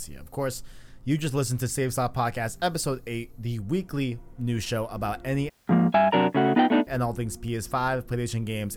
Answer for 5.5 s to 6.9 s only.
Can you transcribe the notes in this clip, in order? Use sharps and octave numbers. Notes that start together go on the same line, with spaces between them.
G#2 F3 A#3
G2 E5 G#5
F#2 C3 F#3 D4 A#4 A#5
C#3 A3 F#4
B3 D#4 F4 B4 G5
A3 B3 D4 D#4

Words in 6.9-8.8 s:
and all things PS5, PlayStation games,